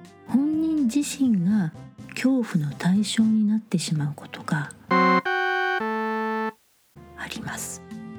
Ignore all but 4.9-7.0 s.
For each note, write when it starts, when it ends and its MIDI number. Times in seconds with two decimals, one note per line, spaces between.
4.91 5.19 54
4.91 5.19 60
4.91 5.19 84
5.25 5.78 66
5.25 5.78 79
5.80 6.49 57